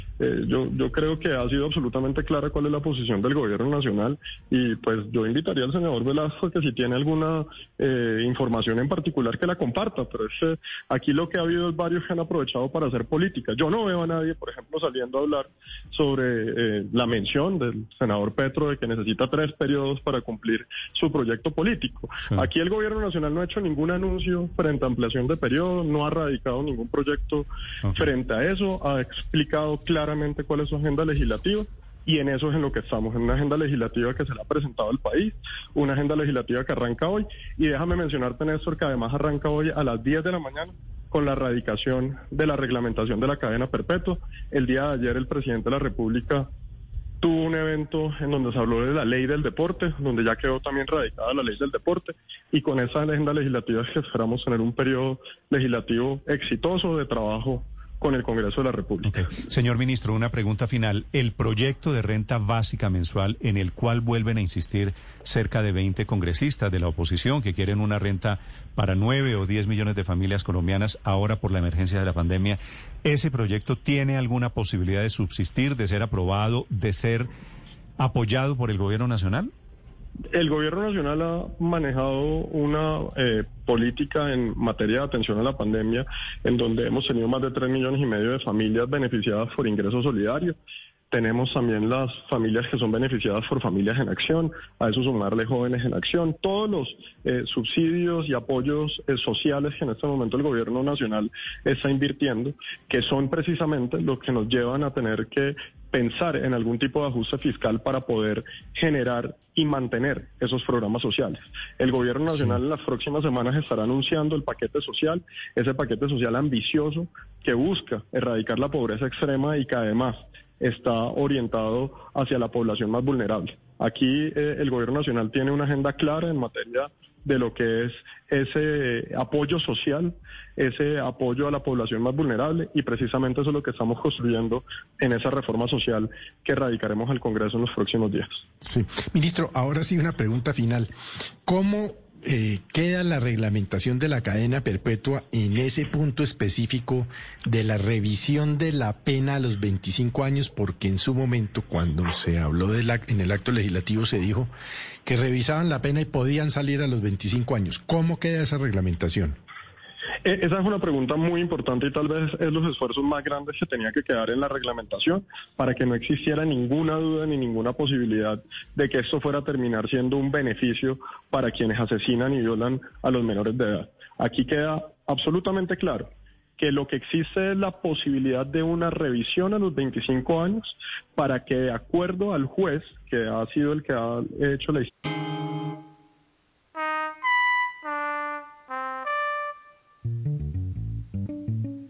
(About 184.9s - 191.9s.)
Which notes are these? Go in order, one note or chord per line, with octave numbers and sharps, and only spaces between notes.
D3 D#3 D#4 G#4
D#4
B5
D4
C4
D5
A#2
D3
D2
F#2
A1
G2
D4
A2
C#4